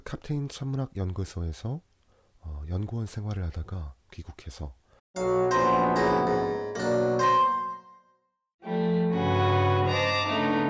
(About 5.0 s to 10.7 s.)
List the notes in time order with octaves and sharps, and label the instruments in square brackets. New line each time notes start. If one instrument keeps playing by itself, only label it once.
[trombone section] B1 F#3 F#4 [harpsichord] F5
[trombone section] A#1 F#2 B3 [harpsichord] C5 A#5
[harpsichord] C#2 E4 A#5
G#2
[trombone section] B2 F#3 [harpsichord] A#3 D4
[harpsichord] C5 A#5 C6
[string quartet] F3 G3 A3
G2 C#3 F#4 B4 F#5 G#5
C5 D#5 A5 A#5 D6
C#3 A3 B3 D4 D#4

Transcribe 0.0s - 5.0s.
캡테인 천문학 연구소에서 어, 연구원 생활을 하다가 귀국해서